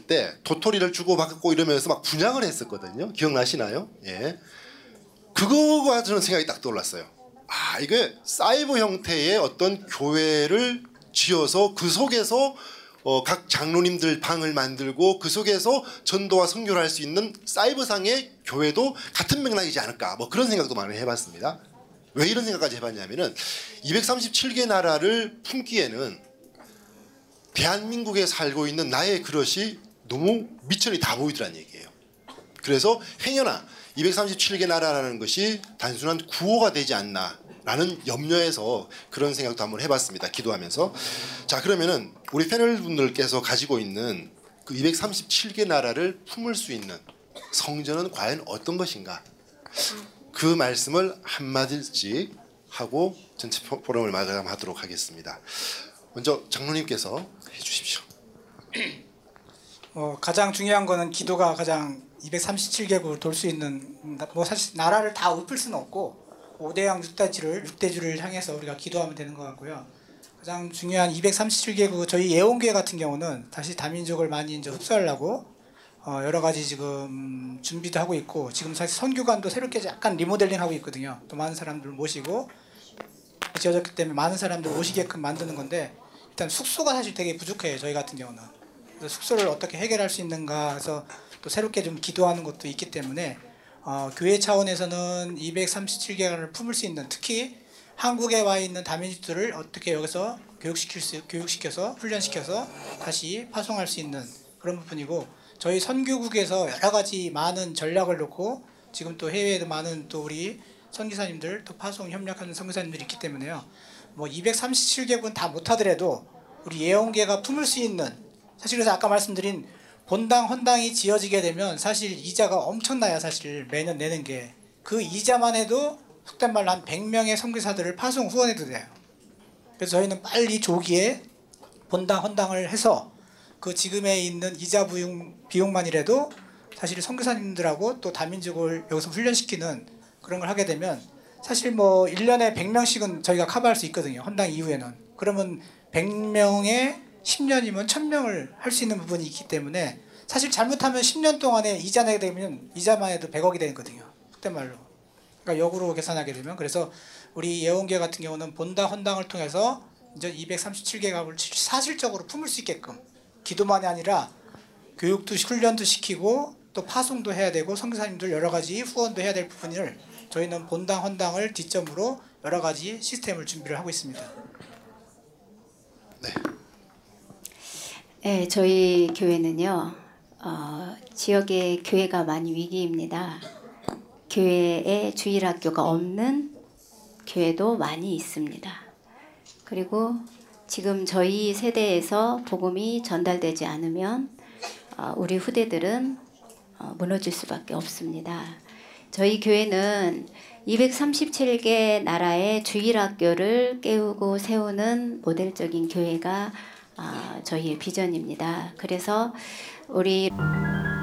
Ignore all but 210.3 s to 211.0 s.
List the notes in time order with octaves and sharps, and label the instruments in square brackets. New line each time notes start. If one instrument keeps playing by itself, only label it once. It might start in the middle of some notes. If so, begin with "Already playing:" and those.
Already playing: [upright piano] G2
D#2 F6
G3 B6
G3 G#6
G6
G3 G#6